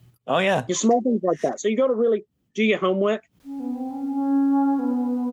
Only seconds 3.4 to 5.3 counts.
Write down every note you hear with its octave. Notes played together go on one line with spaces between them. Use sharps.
C#4
B3
C4
C#4
C#4
B3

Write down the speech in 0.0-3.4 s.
Oh yeah. Just small things like that. So you got to really do your homework,